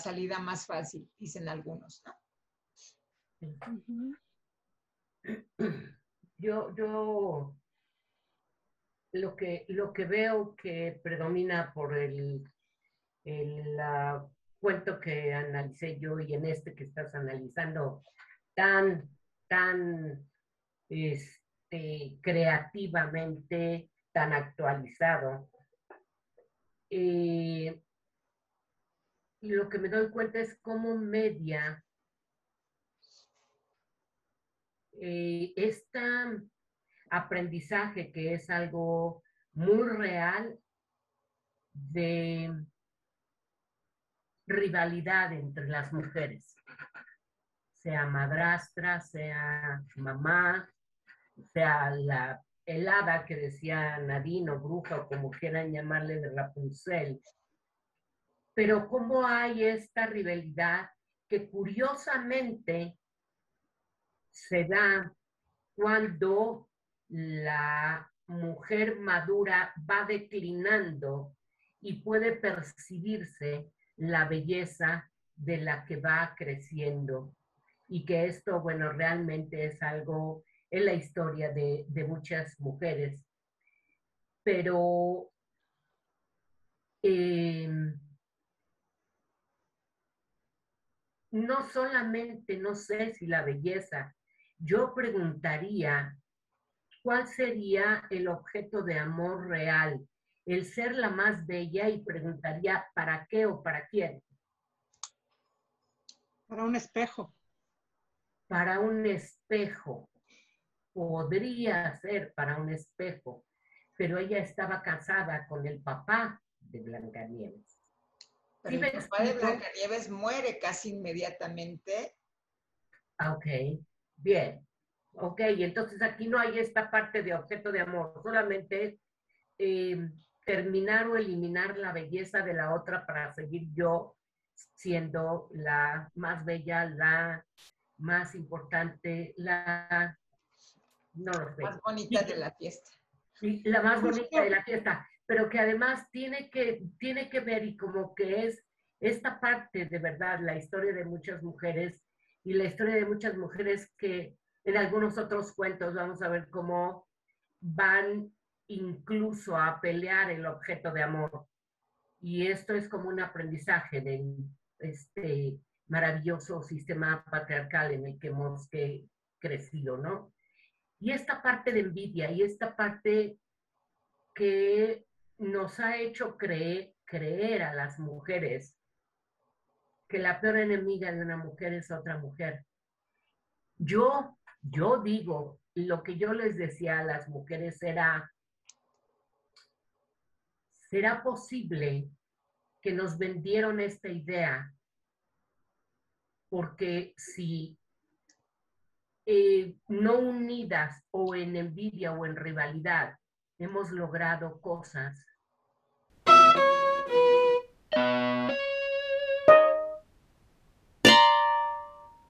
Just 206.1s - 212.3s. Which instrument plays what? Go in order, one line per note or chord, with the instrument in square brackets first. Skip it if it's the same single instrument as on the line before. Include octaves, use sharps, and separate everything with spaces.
[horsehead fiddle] E5
C#5
B4
[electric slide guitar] B3 D#5
C#5
[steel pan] D#5
[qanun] D5 A#5 C6